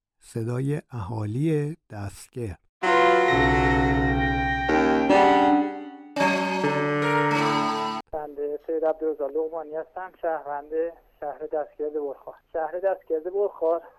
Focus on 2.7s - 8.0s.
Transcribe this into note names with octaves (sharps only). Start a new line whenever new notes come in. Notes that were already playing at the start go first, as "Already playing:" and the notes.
F#3 F4 B4
B1 C#3 A4 A#6
G5
D#2 C#4
G3 D4 G#4 F#5
F#3 C#4
D3
A#4
A2 A3